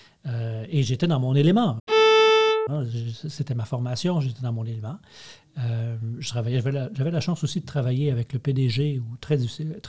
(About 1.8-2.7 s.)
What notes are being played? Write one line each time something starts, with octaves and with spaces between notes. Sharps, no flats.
A4